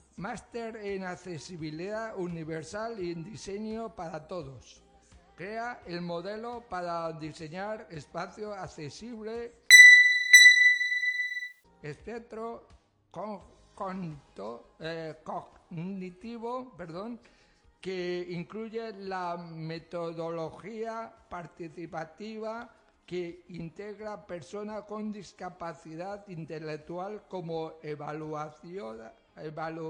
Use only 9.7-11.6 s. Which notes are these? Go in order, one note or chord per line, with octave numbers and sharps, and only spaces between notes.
B6
B6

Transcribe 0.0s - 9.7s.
máster en accesibilidad universal y en diseño para todos. Crea el modelo para diseñar espacio accesible,